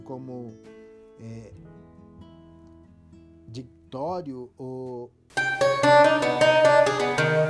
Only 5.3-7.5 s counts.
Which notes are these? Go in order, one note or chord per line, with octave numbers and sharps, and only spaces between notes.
G5
C#5
D4
D#4
B3
D#4
D4
G#4
B3
D#3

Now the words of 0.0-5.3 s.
como é, dictório ou